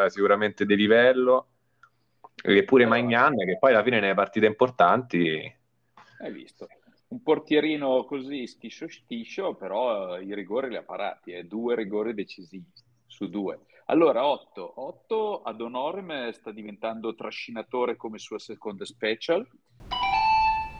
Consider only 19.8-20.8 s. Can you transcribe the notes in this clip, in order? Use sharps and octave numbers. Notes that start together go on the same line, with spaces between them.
B5
G5
A5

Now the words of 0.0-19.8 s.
eh, sicuramente di livello, e pure Magnan che poi alla fine nelle partite importanti... Hai visto? Un portierino così schiscio schiscio, però i rigori li ha parati, eh? due rigori decisivi su due. Allora, 8. 8 ad Honorem sta diventando trascinatore come sua seconda special